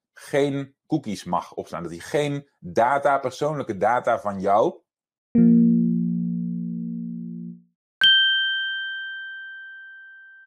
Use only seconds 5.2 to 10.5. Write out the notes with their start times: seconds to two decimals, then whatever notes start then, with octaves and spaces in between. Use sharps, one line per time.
5.35 F3 A#3
8.01 G6 G7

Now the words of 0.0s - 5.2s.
geen cookies mag opslaan. Dat die geen data, persoonlijke data van jou